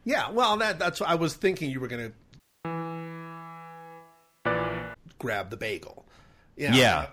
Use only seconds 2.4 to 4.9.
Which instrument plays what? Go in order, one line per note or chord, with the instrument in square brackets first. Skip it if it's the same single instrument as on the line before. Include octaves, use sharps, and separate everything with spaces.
[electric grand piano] E3
A#1 A#2 E3 B4 D5 F#6